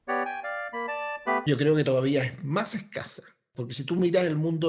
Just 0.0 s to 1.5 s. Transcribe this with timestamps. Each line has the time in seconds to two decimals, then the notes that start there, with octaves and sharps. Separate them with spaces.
0.08 B3 G4 C#5 D5 F#5
0.25 G5 G#5
0.44 D5 F5
0.73 A#3 B5
0.88 D5 A5
1.27 A3 B3 G4 B4 B5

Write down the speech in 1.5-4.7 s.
yo creo que todavía es más escasa. Porque si tú miras el mundo